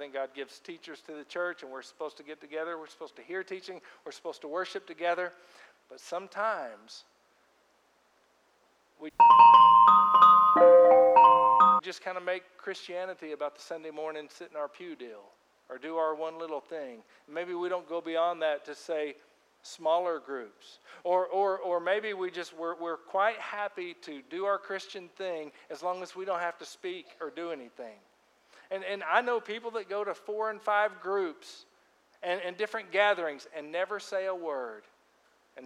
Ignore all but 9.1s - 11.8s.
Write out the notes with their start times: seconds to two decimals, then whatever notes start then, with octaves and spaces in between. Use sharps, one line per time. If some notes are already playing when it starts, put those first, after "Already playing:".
9.20 A#5
9.30 C6
9.39 A#5
9.54 C6
9.87 D#6
10.14 C6
10.22 D#6
10.56 D#4 C5 F5
10.85 F5
10.91 G5
11.16 A#5
11.24 C6
11.60 D#6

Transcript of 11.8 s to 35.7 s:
just kind of make Christianity about the Sunday morning sit in our pew deal or do our one little thing. Maybe we don't go beyond that to say, smaller groups. Or, or, or maybe we just, we're, we're quite happy to do our Christian thing as long as we don't have to speak or do anything. And, and I know people that go to four and five groups and, and different gatherings and never say a word and